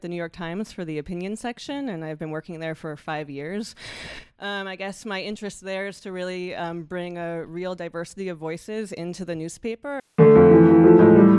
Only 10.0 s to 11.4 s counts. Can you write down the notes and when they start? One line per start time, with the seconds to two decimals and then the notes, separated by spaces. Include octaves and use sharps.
10.18 D3 A3
10.35 F2
10.51 E3
10.68 E3
10.83 F3 A3
10.99 A2 G#3
11.16 G3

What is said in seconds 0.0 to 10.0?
the New York Times for the opinion section, and I've been working there for five years. Um, I guess my interest there is to really um, bring a real diversity of voices into the newspaper